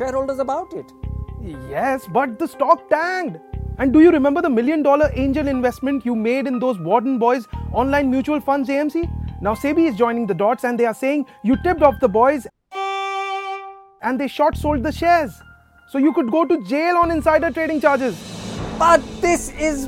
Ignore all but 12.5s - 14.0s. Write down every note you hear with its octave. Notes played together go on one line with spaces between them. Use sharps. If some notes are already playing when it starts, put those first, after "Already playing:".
G4